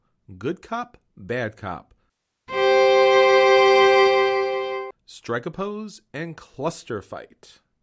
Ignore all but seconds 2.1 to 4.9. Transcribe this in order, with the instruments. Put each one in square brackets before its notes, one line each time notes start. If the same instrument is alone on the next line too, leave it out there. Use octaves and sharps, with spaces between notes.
[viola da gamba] G4 C5